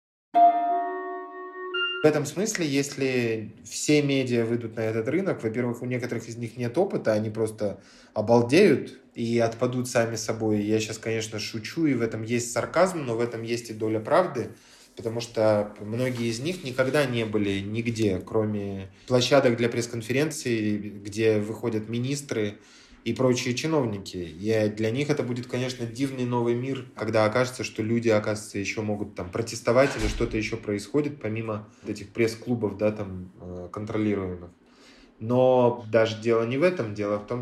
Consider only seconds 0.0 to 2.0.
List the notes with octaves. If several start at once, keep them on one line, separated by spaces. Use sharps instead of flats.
D4 D#4 F5
F#4
F6